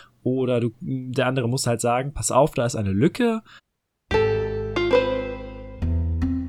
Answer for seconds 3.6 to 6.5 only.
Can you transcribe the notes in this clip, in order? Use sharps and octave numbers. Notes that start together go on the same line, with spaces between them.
G#1 G#2 G4 A4
F4
C4 B4 C5
E2
C4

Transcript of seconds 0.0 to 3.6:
Oder du, der andere muss halt sagen, pass auf, da ist eine Lücke,